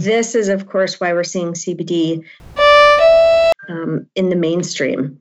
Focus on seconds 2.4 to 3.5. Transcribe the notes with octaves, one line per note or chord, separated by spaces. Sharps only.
D5
E5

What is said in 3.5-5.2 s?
um, in the mainstream.